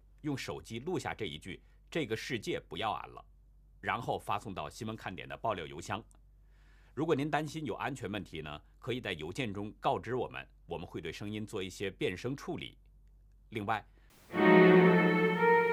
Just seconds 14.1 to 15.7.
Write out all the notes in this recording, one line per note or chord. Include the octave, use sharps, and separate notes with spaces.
F3 F#3 G#3 A3 D#4 F#4
A4
A#4